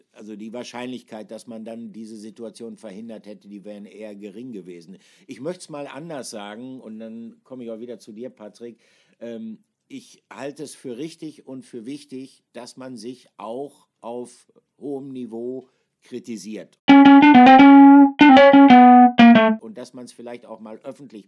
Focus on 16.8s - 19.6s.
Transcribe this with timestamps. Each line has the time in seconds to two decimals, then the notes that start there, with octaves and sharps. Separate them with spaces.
16.89 C#4
17.06 C#4
17.22 D4
17.35 B3
17.46 C4
17.59 C#4
18.21 D4
18.29 C4
18.37 C#4
18.53 C#4
18.70 B3
19.19 A#3
19.35 A3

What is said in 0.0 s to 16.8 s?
also die Wahrscheinlichkeit, dass man dann diese Situation verhindert hätte, die wären eher gering gewesen. Ich möchte es mal anders sagen und dann komme ich auch wieder zu dir, Patrick. Ähm, ich halte es für richtig und für wichtig, dass man sich auch auf hohem Niveau kritisiert